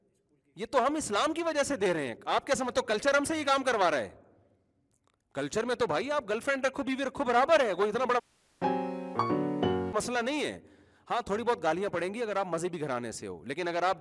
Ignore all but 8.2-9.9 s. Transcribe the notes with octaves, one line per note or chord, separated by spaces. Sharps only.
F#3 C4 G4 G#5
A#2 C#6
D3 F#3 B3 D4 F#4
F#2 A#3 F#4 F#7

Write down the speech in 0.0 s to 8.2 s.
یہ تو ہم اسلام کی وجہ سے دے رہے ہیں آپ کیا سمجھتے ہو کلچر ہم سے یہ کام کروا رہا ہے کلچر میں تو بھائی آپ گرل فرینڈ رکھو بیوی رکھو برابر ہے کوئی اتنا بڑا